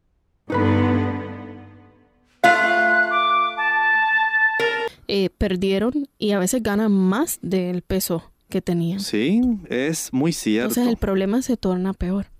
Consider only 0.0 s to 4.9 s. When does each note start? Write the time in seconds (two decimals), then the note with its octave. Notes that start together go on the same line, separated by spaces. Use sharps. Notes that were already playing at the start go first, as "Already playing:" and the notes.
0.50 G2 D3 B3 D#4 B4 B5
2.44 A3 F4 F5 F#6
3.11 D6
3.57 A5
4.59 A#4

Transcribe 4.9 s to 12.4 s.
eh, perdieron y a veces ganan más del peso que tenían. Sí, es muy cierto. Entonces el problema se torna peor.